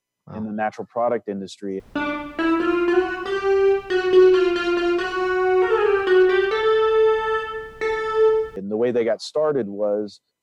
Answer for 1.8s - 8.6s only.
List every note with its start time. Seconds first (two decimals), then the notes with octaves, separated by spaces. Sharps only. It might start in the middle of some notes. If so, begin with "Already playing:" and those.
1.95 D4
2.39 E4
2.60 F4
2.88 F4
2.93 F#4
3.26 G4
3.90 F#4
4.13 F#4
4.34 F4
4.56 F4
4.77 F4
4.98 F#4
5.62 A#4
5.70 A4
5.78 G#4
5.86 G4
6.07 F#4
6.29 G4
6.51 A4
7.81 A4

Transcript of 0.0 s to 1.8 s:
wow. in the natural product industry.